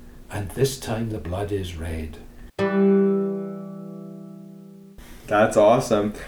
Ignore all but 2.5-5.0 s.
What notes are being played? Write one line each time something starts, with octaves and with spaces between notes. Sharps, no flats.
E3 G3